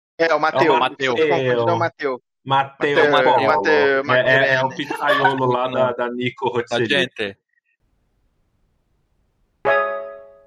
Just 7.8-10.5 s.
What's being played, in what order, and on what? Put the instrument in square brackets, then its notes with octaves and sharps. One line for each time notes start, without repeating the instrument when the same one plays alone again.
[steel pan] G#4 C#5 E5 D#6